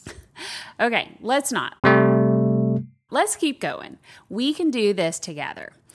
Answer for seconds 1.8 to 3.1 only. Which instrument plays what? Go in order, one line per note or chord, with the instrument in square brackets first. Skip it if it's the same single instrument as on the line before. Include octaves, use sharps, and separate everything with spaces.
[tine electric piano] C3 G3 A3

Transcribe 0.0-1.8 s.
okay, let's not.